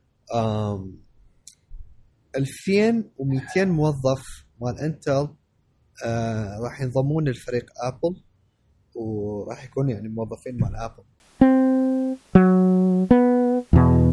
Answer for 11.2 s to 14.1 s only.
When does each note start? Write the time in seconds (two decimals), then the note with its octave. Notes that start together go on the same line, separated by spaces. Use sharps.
11.41 C4
12.35 F#3
13.11 B3
13.73 E2 B2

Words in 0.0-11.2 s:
آم، 2200 موظف مال Intel آه راح ينضمون للفريق Apple وراح يكون يعني موظفين مال Apple